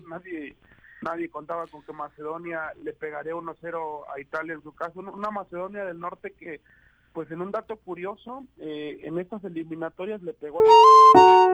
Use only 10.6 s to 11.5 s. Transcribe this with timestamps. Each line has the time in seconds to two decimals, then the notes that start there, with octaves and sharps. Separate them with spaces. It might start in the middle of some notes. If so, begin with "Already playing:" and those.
Already playing: A4
10.69 A#5
10.84 C6
11.14 F#4 A#5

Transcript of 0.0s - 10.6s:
nadie nadie contaba con que Macedonia le pegaría 1-0 a Italia en su caso. Una Macedonia del Norte que, pues en un dato curioso, eh, en estas eliminatorias le pegó